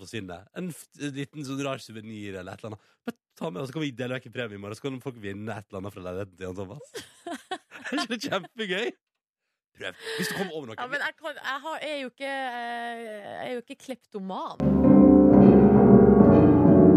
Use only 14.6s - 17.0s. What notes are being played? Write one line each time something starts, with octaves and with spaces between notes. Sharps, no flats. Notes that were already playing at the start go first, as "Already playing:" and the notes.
Already playing: D2 D3 G3 C4
D2 D3 G3 C4
C#2 B2 G3 A#3
C#2 B2 G3 A#3
F#2 D#3 F#3 A3 D4
F#2 D#3 F#3 A3 D4